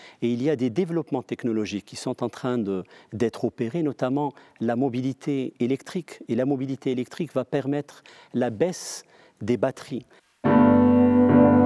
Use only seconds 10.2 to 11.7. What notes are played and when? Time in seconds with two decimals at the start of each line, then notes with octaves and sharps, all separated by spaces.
10.44 G2 D3 A3 B3 D4
11.29 G2 D3 A3 D4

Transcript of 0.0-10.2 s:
Et il y a des développements technologiques qui sont en train d'être opérés, notamment la mobilité électrique. Et la mobilité électrique va permettre la baisse des batteries.